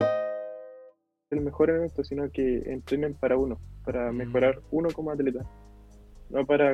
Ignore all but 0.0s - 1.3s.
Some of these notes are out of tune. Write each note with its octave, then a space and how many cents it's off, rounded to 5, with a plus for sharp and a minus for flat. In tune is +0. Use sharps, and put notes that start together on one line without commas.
C5 -20 D#5 +0 G5 -30